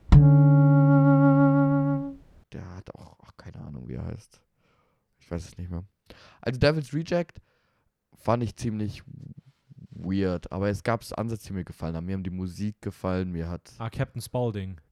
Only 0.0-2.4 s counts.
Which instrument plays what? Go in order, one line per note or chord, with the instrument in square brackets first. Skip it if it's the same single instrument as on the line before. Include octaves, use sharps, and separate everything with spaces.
[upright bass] D3 [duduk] C#4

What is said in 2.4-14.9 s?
Der hat auch, ach, keine Ahnung, wie er heißt. Ich weiß es nicht mehr. Also Devil's Reject fand ich ziemlich weird, aber es gab Ansätze, die mir gefallen haben. Mir haben die Musik gefallen, mir hat Ah, Captain Spaulding.